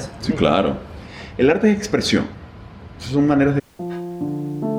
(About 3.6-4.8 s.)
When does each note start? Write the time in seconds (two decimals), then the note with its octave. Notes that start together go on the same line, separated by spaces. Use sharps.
3.79 F3
4.21 D3
4.62 A3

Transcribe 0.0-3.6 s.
haces. Sí, claro. El arte es expresión. Esas son maneras de